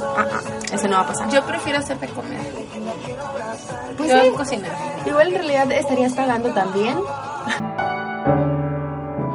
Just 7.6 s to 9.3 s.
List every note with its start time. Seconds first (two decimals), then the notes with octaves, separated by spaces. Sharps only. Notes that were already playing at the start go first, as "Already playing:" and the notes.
Already playing: A2 E3 G3
7.78 F#5
8.25 E2 D3 G3 C#4
9.17 C#3 E3 B3 E4